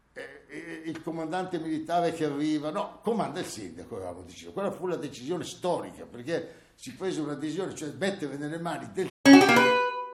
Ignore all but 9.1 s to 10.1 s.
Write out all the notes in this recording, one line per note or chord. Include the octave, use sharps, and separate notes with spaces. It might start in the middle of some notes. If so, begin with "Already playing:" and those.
C#4
F#4
G4
A#3
B4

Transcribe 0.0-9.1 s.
il comandante militare che arriva, no, comanda il sindaco, avevamo deciso. Quella fu la decisione storica, perché si prese una decisione, cioè mettere nelle mani del